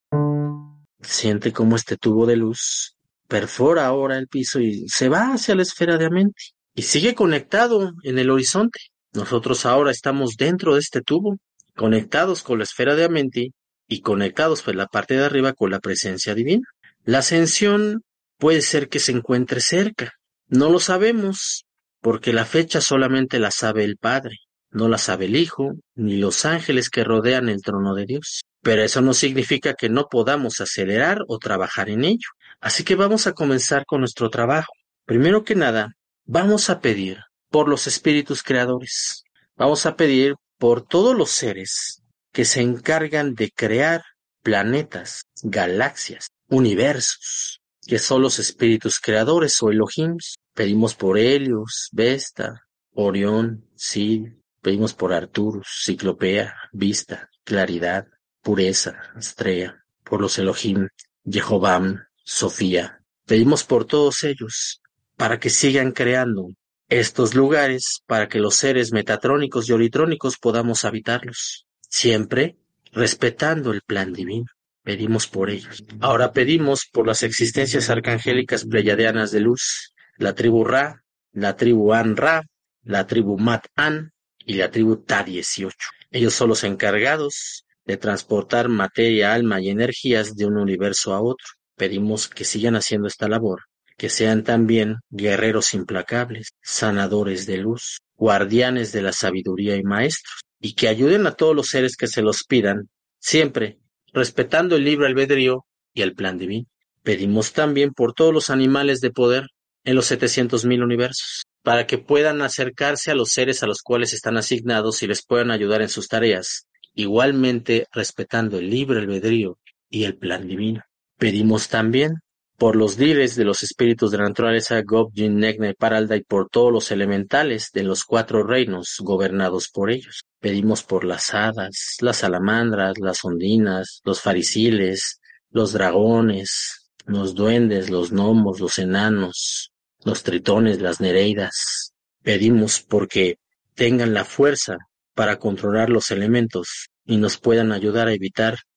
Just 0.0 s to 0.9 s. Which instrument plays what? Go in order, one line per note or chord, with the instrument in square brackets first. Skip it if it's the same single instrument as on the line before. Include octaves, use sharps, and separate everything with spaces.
[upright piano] D3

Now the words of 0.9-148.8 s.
Siente cómo este tubo de luz perfora ahora el piso y se va hacia la esfera de Amenti y sigue conectado en el horizonte. Nosotros ahora estamos dentro de este tubo, conectados con la esfera de Amenti y conectados por la parte de arriba con la presencia divina. La ascensión puede ser que se encuentre cerca. No lo sabemos, porque la fecha solamente la sabe el Padre, no la sabe el Hijo, ni los ángeles que rodean el trono de Dios. Pero eso no significa que no podamos acelerar o trabajar en ello. Así que vamos a comenzar con nuestro trabajo. Primero que nada, vamos a pedir por los espíritus creadores. Vamos a pedir por todos los seres que se encargan de crear planetas, galaxias, universos, que son los espíritus creadores o Elohims. Pedimos por Helios, Vesta, Orión, Sid, pedimos por Arturus, Ciclopea, Vista, Claridad, Pureza, Estrella, por los Elohim, Jehovam, Sofía. Pedimos por todos ellos, para que sigan creando estos lugares, para que los seres metatrónicos y olitrónicos podamos habitarlos, siempre respetando el plan divino. Pedimos por ellos. Ahora pedimos por las existencias arcangélicas pleiadianas de luz, la tribu Ra, la tribu An Ra, la tribu Mat An y la tribu Ta 18. Ellos son los encargados de transportar materia, alma y energías de un universo a otro. Pedimos que sigan haciendo esta labor, que sean también guerreros implacables, sanadores de luz, guardianes de la sabiduría y maestros, y que ayuden a todos los seres que se los pidan, siempre respetando el libre albedrío y el plan divino. Pedimos también por todos los animales de poder en los setecientos mil universos, para que puedan acercarse a los seres a los cuales están asignados y les puedan ayudar en sus tareas, igualmente respetando el libre albedrío y el plan divino. Pedimos también por los líderes de los espíritus de la naturaleza Gobjin, Negna y Paralda y por todos los elementales de los cuatro reinos gobernados por ellos. Pedimos por las hadas, las salamandras, las ondinas, los farisiles, los dragones, los duendes, los gnomos, los enanos, los tritones, las nereidas. Pedimos porque tengan la fuerza para controlar los elementos y nos puedan ayudar a evitar